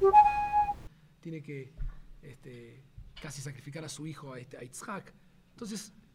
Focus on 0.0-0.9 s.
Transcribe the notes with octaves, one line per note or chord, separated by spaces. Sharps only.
G4
G#5
G#5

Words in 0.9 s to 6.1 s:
tiene que este, casi sacrificar a su hijo, a, este, a Yitzhak. Entonces